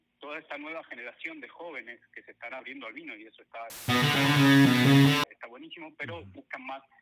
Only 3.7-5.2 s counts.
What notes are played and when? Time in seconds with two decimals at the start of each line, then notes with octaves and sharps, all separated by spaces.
3.89 B2
4.02 D3
4.15 C#3
4.25 D3
4.36 C#3
4.66 B2
4.86 C#3
5.05 D3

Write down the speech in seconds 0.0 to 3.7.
toda esta nueva generación de jóvenes que se están abriendo al vino y eso está,